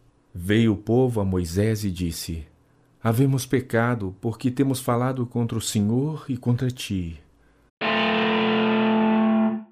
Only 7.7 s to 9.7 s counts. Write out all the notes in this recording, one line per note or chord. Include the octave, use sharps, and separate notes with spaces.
A3 F4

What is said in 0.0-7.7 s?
Veio o povo a Moisés e disse: Havemos pecado, porque temos falado contra o Senhor e contra ti.